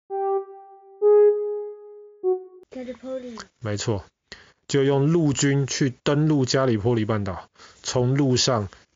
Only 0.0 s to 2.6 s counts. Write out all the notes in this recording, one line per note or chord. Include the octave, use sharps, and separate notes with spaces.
G4
G#4
F#4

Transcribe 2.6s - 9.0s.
加里波里。没错，就用陆军去登陆加里波里半岛，从陆上